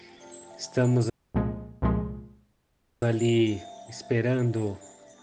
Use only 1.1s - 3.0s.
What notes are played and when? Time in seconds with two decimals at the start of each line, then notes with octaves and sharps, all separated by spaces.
1.34 C2 A#2 F3 G#3
1.82 C2 A#2 F3 G#3